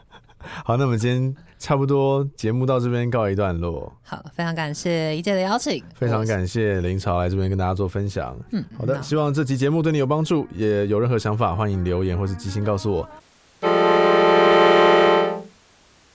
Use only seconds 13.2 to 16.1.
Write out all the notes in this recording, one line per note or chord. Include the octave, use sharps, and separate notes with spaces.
F3 G3 G#3 A4